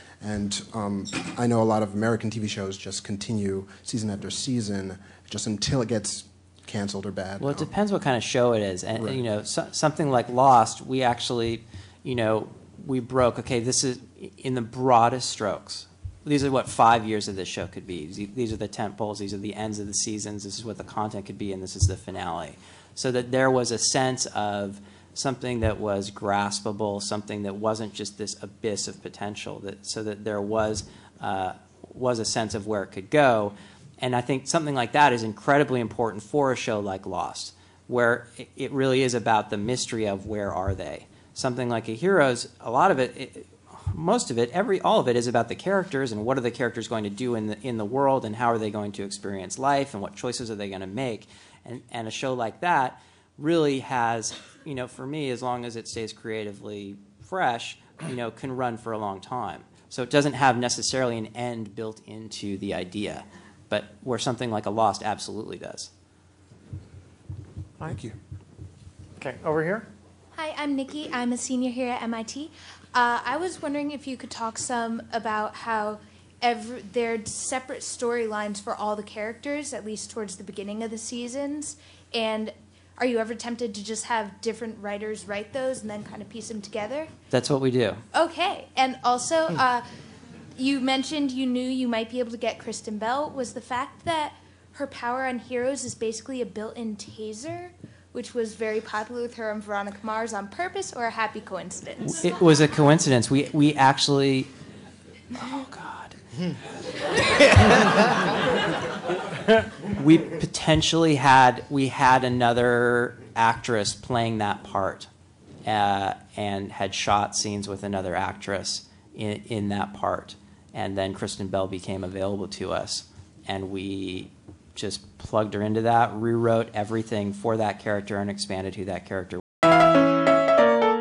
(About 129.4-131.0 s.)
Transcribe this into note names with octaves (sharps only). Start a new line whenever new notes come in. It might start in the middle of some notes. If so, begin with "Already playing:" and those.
E3 E5
F5
E5
C#4
C#4 E5
E5
A#3 D5
A4